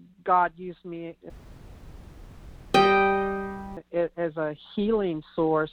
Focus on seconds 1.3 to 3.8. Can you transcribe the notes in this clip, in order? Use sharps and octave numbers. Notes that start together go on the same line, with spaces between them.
G3 D#5 G5